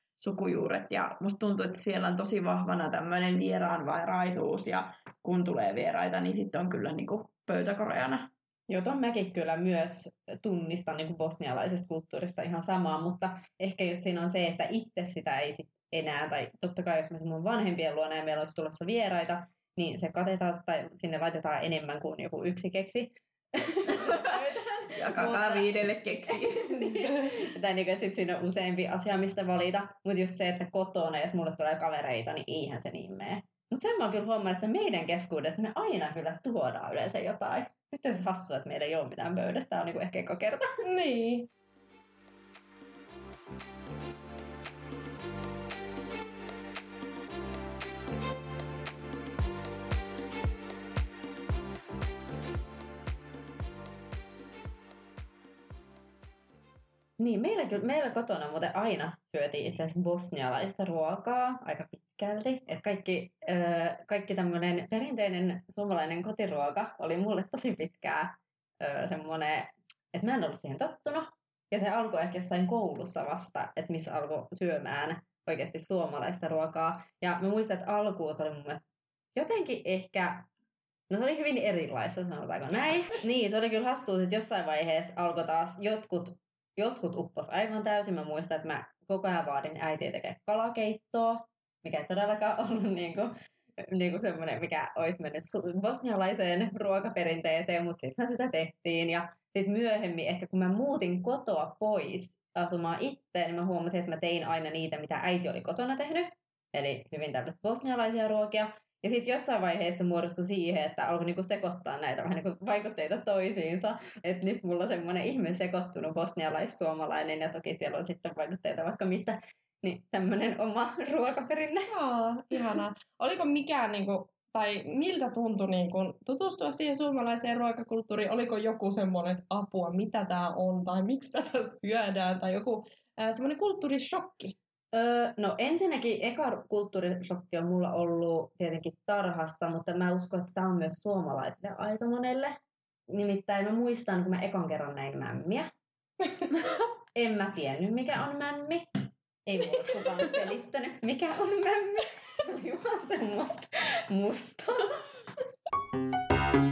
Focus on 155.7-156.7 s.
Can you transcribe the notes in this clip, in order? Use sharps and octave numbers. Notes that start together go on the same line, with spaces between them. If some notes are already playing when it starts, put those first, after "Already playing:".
C#6
C3
F#5
C#2
C#3